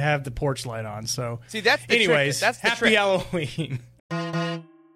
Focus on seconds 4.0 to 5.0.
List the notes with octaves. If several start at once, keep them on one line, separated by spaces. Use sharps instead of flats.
E3
E3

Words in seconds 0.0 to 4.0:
have the porch light on. So, See, that's the trick. anyways, That's the happy trick. Halloween.